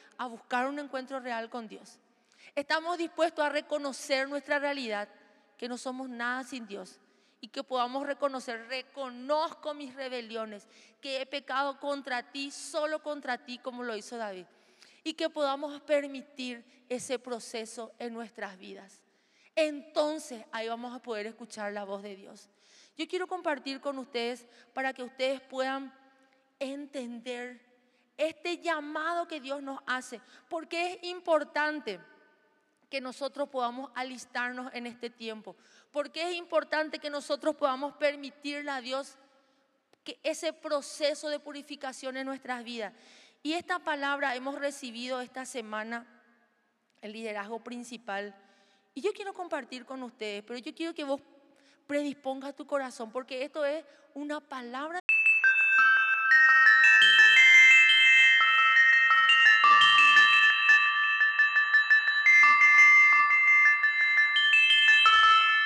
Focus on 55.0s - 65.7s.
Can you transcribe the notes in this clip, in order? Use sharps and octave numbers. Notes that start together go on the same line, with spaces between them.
E7
E7
G6
G6
E6
G6
G6
A#6
E6
A6
E7
G7
A6
C7
C7
E7
G7
A#6
A#6
E6
E6
A#6
A#6
E6
F7
A6
D6
G7
E7
A6
E7
A6
A6
A6
E7
A6
A6
A6
A6
A6
A6
C7
D6
C7
C7
C7
D6
C7
C7
A6
A6
A6
A6
G7
E7
G7
A6
E6
E6
E6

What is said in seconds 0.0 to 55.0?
A buscar un encuentro real con Dios. Estamos dispuestos a reconocer nuestra realidad, que no somos nada sin Dios y que podamos reconocer, reconozco mis rebeliones, que he pecado contra ti, solo contra ti, como lo hizo David. Y que podamos permitir ese proceso en nuestras vidas. Entonces ahí vamos a poder escuchar la voz de Dios. Yo quiero compartir con ustedes para que ustedes puedan entender este llamado que Dios nos hace, porque es importante que nosotros podamos alistarnos en este tiempo. Porque es importante que nosotros podamos permitirle a Dios que ese proceso de purificación en nuestras vidas. Y esta palabra hemos recibido esta semana, el liderazgo principal. Y yo quiero compartir con ustedes, pero yo quiero que vos predispongas tu corazón, porque esto es una palabra